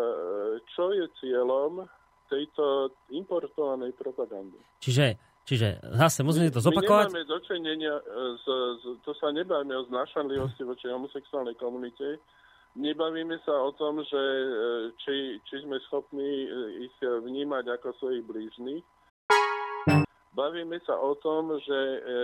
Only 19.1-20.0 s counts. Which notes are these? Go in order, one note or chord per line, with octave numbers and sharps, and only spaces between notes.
G#4 G#5 A#5 B5 C#6 F6
G2 D3 D#3 E7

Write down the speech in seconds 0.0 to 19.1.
čo je cieľom tejto importovanej propagandy. Čiže, čiže zase musíme to zopakovať. My nemáme dočinenia, z, z, to sa nebavíme o znášanlivosti voči homosexuálnej komunite, nebavíme sa o tom, že e, či, či sme schopní e, ich vnímať ako svojich blížnych,